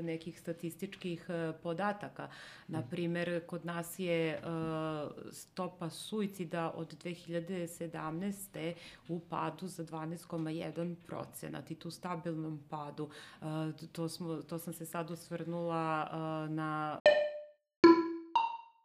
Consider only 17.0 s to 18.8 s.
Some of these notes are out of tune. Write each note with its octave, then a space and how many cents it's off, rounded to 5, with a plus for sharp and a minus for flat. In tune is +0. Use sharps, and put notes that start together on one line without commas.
D5 +25
E4 +15
A#5 -30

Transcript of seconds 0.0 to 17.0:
nekih statističkih uh, podataka. Naprimer, kod nas je uh, stopa suicida od 2017. u padu za 12,1 procenat i tu stabilnom padu. Uh, to, smo, to sam se sad osvrnula uh, na